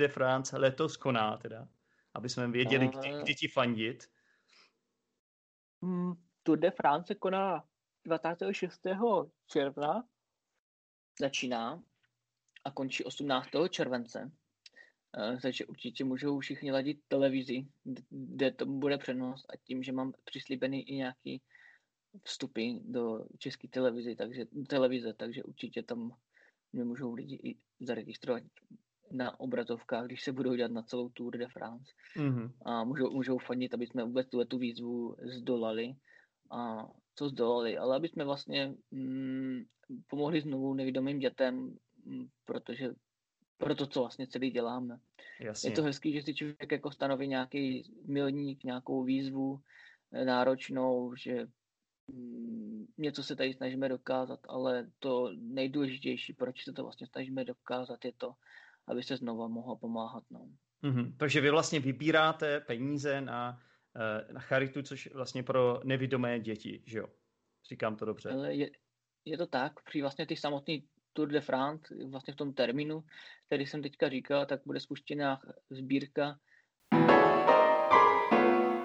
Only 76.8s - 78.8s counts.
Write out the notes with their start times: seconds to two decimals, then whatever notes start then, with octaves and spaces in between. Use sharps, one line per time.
76.92 D2 B2 E3
77.08 D4 E4 F#4 G#4 A4 C#5
77.47 A#4 C5 D5 D#5 G5 A#5
77.91 G#4 A#4 B5 C6 D6
78.31 A3 B3 F4 B4 C#5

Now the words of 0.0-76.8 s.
de France letos koná teda, aby jsme věděli, no, kdy, kdy ti fandit. Hmm, Tour de France se koná 26. června začíná a končí 18. července. Takže určitě můžou všichni ladit televizi, kde to bude přenos a tím, že mám přislíbený i nějaký vstupy do české televize, takže, televize, takže určitě tam mě můžou lidi i zaregistrovat na obrazovkách, když se budou dělat na celou Tour de France. Mm-hmm. A můžou, můžou fandit, aby jsme vůbec tu, tu výzvu zdolali. A co zdolali, ale aby jsme vlastně mm, pomohli znovu nevědomým dětem, mm, protože pro to, co vlastně celý děláme. Jasně. Je to hezký, že si člověk jako stanoví nějaký milník, nějakou výzvu eh, náročnou, že mm, něco se tady snažíme dokázat, ale to nejdůležitější, proč se to vlastně snažíme dokázat, je to, aby se znova mohlo pomáhat. No. Mm-hmm. Takže vy vlastně vybíráte peníze na, eh, na charitu, což vlastně pro nevidomé děti, že jo? Říkám to dobře. Ale je, je to tak, při vlastně ty samotný Tour de France, vlastně v tom termínu, který jsem teďka říkal, tak bude spuštěná sbírka